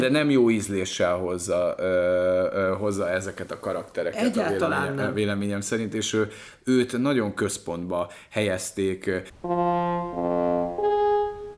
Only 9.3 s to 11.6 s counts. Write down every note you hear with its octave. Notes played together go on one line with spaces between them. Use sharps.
F3
F2
G#4